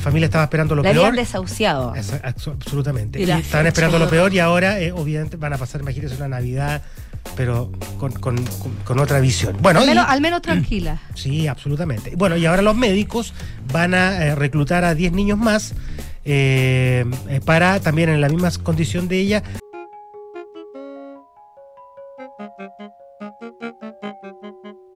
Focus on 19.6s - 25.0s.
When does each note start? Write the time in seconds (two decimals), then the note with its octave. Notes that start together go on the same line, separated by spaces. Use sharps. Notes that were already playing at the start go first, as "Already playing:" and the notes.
Already playing: G#4 G#5
19.73 F4 G#5
19.93 G#5
20.14 G#4
20.34 F4 G#4
20.55 E4 G#4
20.75 C#4 D#5
20.96 F5
21.15 B5
21.36 G#5
21.57 C#5
21.77 B5
21.97 C#5
22.18 C4 G#5
22.39 G#3 F5
22.59 G3 F5
22.79 G#3 F5
23.00 C#5
23.21 G#3 G#5
23.41 A#3 F#4
23.61 A#3 G5
23.81 A3 D5
24.02 G#3 G5
24.23 G3 F#4
24.42 G#3 F#4
24.64 G#3 F#4